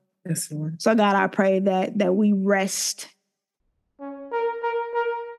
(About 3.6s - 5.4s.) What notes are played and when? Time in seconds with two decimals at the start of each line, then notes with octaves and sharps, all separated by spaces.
4.00 C#4
4.32 A#4
4.63 A#4
4.94 A#4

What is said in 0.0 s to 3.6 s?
Yes, Lord. So, God, I pray that that we rest